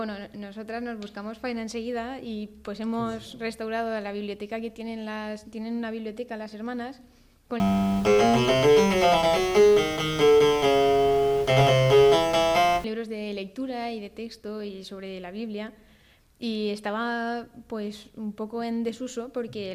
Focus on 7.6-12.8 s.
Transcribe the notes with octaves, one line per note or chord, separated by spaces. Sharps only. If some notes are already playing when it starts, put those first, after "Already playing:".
Already playing: G2
G#2
A#2
B2
C3
D3
G3
F#3
F3
E3
E3
F#3
G#3
D#3
D#3
D3
D3
C#3
C3
C#3
C3
C#3
E3
E3
F3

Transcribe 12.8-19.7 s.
libros de lectura y de texto y sobre la Biblia y estaba pues un poco en desuso porque